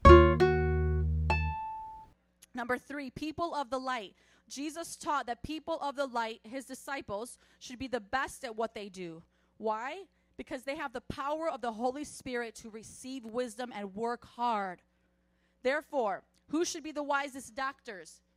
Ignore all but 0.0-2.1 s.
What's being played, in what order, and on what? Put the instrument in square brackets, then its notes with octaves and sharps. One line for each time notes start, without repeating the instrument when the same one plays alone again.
[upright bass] D#2 [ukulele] F4 C#5
[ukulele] F#4
A5